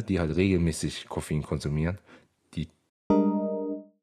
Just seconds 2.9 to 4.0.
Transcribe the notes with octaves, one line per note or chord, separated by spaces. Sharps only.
G3 G#3 D4 A#4 D#5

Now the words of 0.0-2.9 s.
die halt regelmäßig Koffein konsumieren, die,